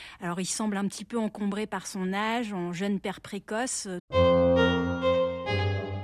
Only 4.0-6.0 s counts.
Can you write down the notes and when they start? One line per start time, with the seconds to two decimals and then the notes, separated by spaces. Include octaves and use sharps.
4.12 F2 C5
4.57 A#4
5.02 C5
5.46 G2 G#4